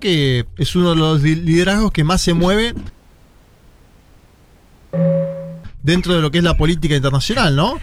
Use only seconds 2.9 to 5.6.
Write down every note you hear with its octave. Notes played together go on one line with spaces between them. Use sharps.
E3